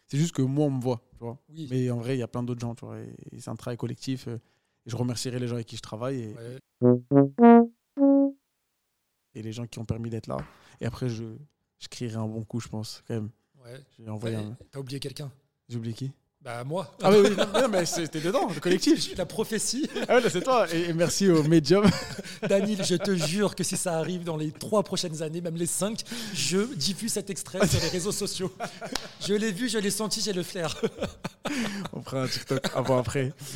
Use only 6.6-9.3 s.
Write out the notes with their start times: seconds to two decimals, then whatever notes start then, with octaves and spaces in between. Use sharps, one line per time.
6.83 B2
7.12 C#3
7.41 A#3
7.99 C#4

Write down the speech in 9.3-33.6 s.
et les gens qui ont permis d'être là. Et après, je, je crierai un bon coup, je pense, quand même. Ouais. J'ai envoyé Ouais, un. T'as oublié quelqu'un J'ai oublié qui? Bah moi. Ah oui, oui, non, mais c'était dedans, le collectif. La prophétie. Ah ouais, là, c'est toi. Et, merci au Medium. Daniel, je te jure que si ça arrive dans les trois prochaines années, même les cinq, je diffuse cet extrait sur les réseaux sociaux. Je l'ai vu, je l'ai senti, j'ai le flair. On fera un TikTok avant après.